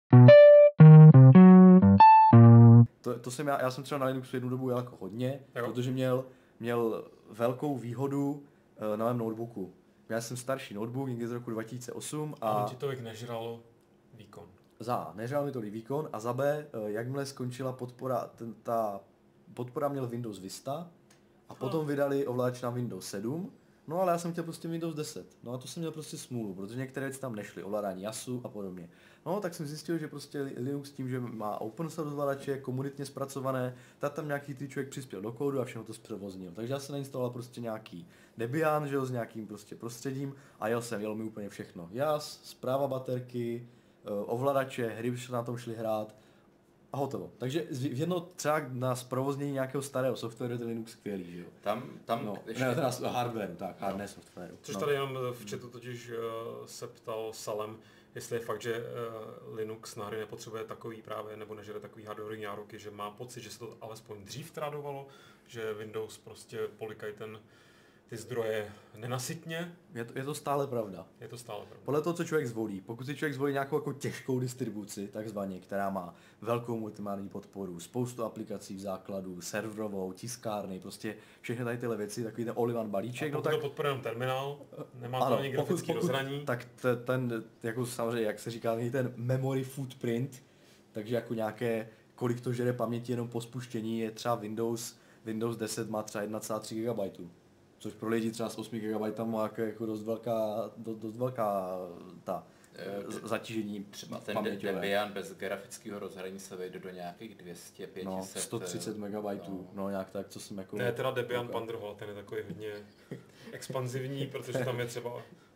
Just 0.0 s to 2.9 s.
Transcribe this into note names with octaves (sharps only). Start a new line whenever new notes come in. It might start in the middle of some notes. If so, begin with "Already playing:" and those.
B2
D5
D#3
C3
F#3
G2
A5
A#2